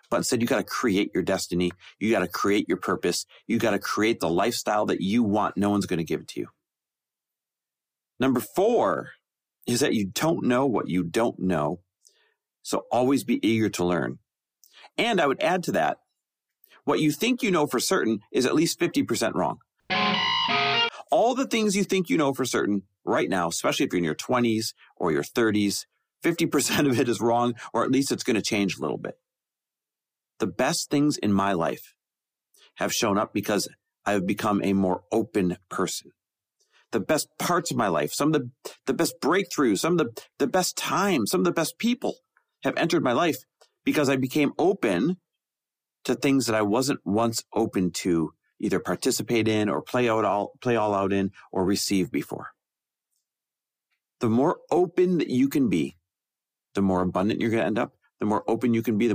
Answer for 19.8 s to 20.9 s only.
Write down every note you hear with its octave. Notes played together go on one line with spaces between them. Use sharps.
F#3 G#3
A#5 B5
A#3 G#4
A#4